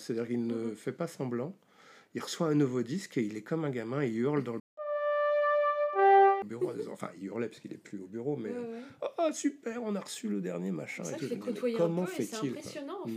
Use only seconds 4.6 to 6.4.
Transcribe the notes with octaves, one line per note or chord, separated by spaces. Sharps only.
D5
G4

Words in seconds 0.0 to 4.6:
C'est-à-dire qu'il ne Mhm. fait pas semblant. Il reçoit un nouveau disque et il est comme un gamin, il hurle dans le